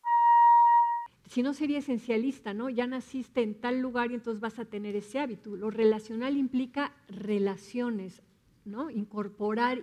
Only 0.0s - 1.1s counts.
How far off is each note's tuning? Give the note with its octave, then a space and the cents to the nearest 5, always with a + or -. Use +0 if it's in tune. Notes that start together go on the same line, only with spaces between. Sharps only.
A#5 +20